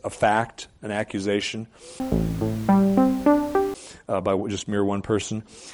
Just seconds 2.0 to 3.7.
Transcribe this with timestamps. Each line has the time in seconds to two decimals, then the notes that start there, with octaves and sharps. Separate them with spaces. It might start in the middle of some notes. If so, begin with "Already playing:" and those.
Already playing: C4
2.12 A1
2.41 A2
2.69 G3
2.97 C4
3.26 D4
3.55 G4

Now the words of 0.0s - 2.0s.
a fact an accusation